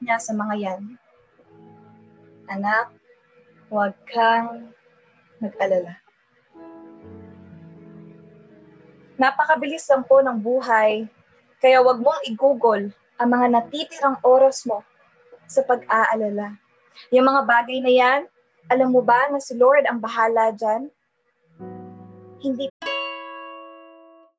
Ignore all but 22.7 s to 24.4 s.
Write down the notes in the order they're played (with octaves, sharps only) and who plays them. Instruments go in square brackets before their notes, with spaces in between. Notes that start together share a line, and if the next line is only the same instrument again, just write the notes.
[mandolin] E4 C#5